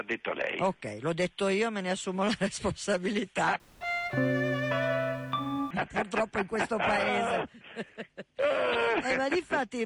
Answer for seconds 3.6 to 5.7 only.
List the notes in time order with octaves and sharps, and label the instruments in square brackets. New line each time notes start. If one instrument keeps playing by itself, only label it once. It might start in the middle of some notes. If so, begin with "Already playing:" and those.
[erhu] F5
[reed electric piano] C3 C4 [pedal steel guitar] F#4 [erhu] D5
[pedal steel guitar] B4 E5
C#4 D6